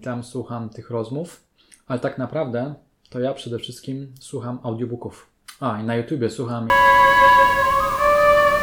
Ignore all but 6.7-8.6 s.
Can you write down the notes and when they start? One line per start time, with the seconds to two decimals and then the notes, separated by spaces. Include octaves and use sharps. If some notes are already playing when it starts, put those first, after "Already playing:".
Already playing: C#5 B5
7.61 C6
7.71 C#6
7.80 D#6
7.89 D6
7.95 C6
7.99 D5 C#6
8.08 D6
8.18 D#6
8.27 D6
8.37 C#6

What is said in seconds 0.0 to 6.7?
tam słucham tych rozmów, ale tak naprawdę to ja przede wszystkim słucham audiobooków. A, i na YouTubie słucham